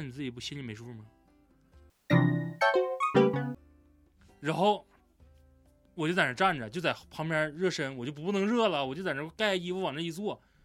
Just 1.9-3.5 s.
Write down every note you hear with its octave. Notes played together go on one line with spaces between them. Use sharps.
C3 E3 F3 D4 A#6
C#5 E5 G5 A5 G6 C#7
F#4 C5
C#6 D#6
C#3 G3 A3 A#3 G4 B4
C#3 B3